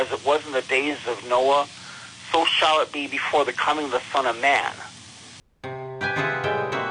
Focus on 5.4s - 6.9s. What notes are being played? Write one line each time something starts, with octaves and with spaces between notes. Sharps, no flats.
C3
G4 B4 G5 G#5
C3 F4 G#4 B4 E5 F#5
A2 G3 G#3 E5 G5
A#3 C4 F#4 E5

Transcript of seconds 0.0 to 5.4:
as it was in the days of Noah, so shall it be before the coming of the Son of Man.